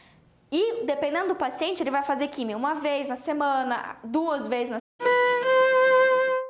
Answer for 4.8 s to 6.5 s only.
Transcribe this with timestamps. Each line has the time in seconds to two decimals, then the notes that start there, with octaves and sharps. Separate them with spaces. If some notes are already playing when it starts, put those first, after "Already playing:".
5.01 B4
5.46 C5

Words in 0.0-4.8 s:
E dependendo do paciente, ele vai fazer quimio uma vez na semana, duas vezes na